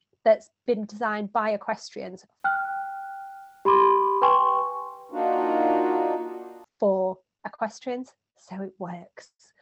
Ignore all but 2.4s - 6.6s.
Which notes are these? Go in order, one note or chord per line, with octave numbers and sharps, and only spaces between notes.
G5 F6 F#6
G4 B5 C6 D6
B4 G5 G#5 C6 C#6
A#3 D4 D#4 F4 F#4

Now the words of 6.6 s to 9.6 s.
for equestrians. So it works